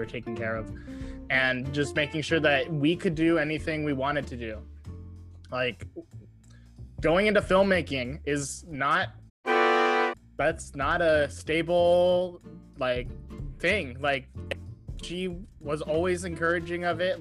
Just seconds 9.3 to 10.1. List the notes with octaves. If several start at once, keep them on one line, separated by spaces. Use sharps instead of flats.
B3 F4 F#4 A4 D5 G5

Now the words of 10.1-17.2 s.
That's not a stable like thing. Like she was always encouraging of it.